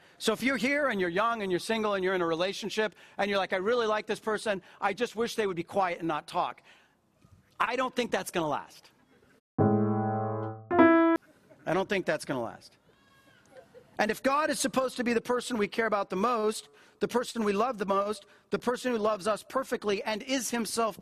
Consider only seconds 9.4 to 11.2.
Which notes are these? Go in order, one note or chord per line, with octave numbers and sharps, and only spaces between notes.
A2 G#3
F4
E4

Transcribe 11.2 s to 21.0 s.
I don't think that's going to last. And if God is supposed to be the person we care about the most, the person we love the most, the person who loves us perfectly and is himself